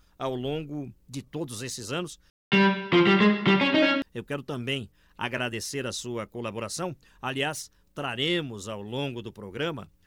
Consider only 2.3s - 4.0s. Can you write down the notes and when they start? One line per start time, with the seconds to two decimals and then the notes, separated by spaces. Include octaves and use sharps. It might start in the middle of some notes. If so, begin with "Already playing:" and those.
2.53 G3
2.93 F3
3.07 G3
3.21 G#3
3.47 G3
3.61 C#4
3.74 D#4
3.82 C#4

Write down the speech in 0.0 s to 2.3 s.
ao longo de todos esses anos.